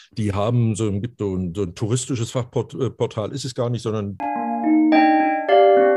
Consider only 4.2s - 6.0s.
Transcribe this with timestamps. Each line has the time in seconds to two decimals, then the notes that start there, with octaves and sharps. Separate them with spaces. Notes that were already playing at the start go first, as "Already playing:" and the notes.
Already playing: D4 F5 G#5
4.36 A#3
4.64 D#4
4.92 D4 D#5 G5
5.20 D4
5.49 G4 D5 F5
5.77 C4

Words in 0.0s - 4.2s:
Die haben so, gibt so ein, so ein touristisches Fachportal, ist es gar nicht, sondern